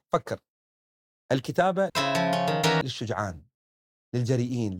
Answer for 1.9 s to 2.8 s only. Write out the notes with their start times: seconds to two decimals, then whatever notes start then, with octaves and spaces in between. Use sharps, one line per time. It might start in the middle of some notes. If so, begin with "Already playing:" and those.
1.95 C#3 E4 C5
2.15 F3
2.33 C#4
2.47 D#3
2.63 D#3 E3 C#4 F#4 G4 A#4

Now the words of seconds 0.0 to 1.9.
فكر. الكتابة